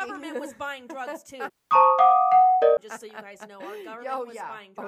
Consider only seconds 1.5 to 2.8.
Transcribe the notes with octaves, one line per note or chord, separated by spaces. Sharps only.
C5 A5 A#5 C#6 D#6
F5 F#5 D6 D#6
F#5
A#4 D5 D#5